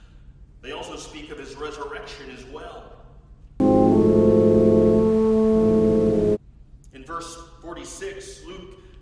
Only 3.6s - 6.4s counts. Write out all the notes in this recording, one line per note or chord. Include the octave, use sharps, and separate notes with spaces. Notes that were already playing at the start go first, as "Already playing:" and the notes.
Already playing: G#1 G#2 F3 C4
A3
A1 G#2 F3
G#3